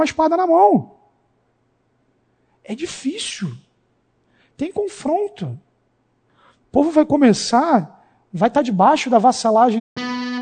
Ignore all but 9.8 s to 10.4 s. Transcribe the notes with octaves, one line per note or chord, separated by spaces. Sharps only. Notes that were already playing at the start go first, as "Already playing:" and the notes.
B3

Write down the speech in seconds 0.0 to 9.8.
espada na mão. É difícil. Tem confronto. O povo vai começar, vai estar debaixo da vassalagem